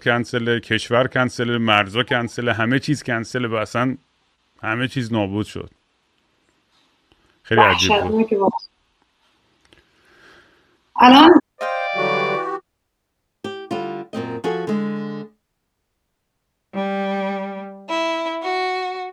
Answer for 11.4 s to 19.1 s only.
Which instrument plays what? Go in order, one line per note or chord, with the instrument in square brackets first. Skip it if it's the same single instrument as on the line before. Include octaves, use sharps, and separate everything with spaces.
[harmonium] C5 [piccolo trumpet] D5 [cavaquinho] D#5 F5 G5
[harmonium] D3 F#3 G3 [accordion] E3 F#4 G4
[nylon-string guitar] G4
D3 G3 F4
F#2 A#2 C4 D#5
F3 F#4 G#4 A4 G#5
D3 G#3
[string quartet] G3
E4
F#4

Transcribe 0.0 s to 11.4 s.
کنسل کشور کنسل مرزا کنسل همه چیز کنسل و اصلا همه چیز نابود شد. خیلی عجیب بود. الان